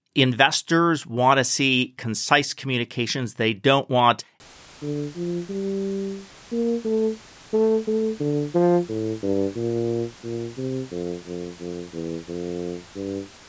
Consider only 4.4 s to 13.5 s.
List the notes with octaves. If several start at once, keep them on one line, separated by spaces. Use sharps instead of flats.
D3
F3
G3
A#3
A3
A3
A3
D3
F3
A2
G2
A#2
A#2
C3
F2
F2
F2
E2
F2
G2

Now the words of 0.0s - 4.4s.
Investors want to see concise communications. They don't want